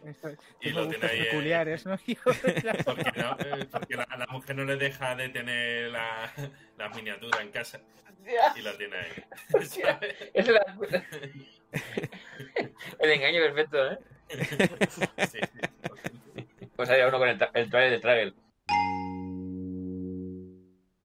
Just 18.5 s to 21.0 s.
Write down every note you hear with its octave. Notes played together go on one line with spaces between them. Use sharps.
F#2 G#5 A#5 C7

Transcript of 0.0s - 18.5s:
Esto- Y lo tiene ahí, eh, peculiares, ¿no? Porque, no, eh, porque la, la mujer no le deja de tener la, la miniatura en casa y la tiene ahí. es la- El engaño perfecto, ¿eh? Sí, sí. Pues hay uno con el, tra- el trailer de Traggle.